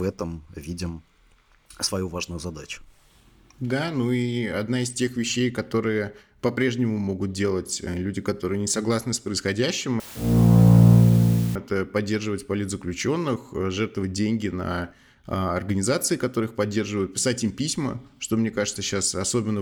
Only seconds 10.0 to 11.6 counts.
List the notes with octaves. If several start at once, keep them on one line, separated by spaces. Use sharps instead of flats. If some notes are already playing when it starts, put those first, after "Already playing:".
A#1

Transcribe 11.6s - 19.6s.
это поддерживать политзаключенных, жертвовать деньги на организации, которых поддерживают, писать им письма, что мне кажется сейчас особенно